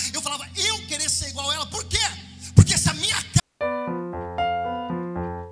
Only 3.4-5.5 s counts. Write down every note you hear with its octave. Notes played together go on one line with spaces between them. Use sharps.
B3 D5
F3
F2
F2 F5
B3
F3
F2